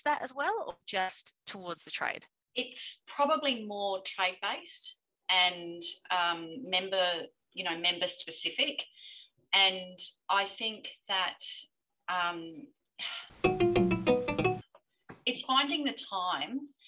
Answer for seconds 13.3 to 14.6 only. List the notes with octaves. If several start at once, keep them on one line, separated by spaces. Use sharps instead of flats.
D#3 F#4
F4
F#2 F4
E4
B3 D#4
D4
D#3
F#4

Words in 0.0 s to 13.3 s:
that as well, or just towards the trade? It's probably more trade based and um, member you know member specific and i think that um,